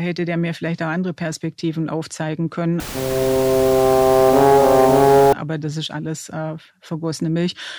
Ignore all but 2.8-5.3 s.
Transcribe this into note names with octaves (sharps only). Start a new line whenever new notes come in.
C3
C#3
C3
C#3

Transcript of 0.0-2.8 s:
hätte der mir vielleicht auch andere Perspektiven aufzeigen können.